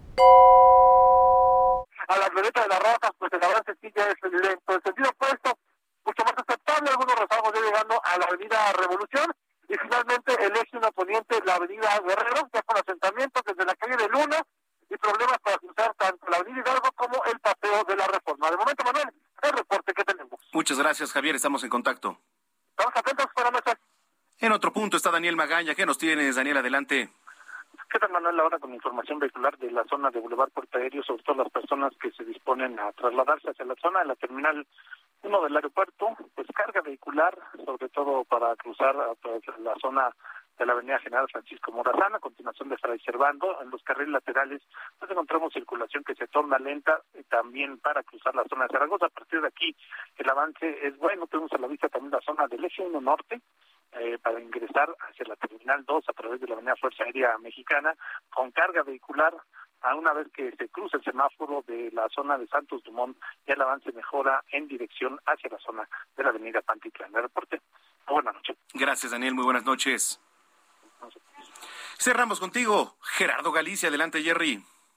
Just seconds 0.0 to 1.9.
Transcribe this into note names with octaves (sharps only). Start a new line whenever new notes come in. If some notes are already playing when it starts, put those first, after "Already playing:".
C5 F#5 B5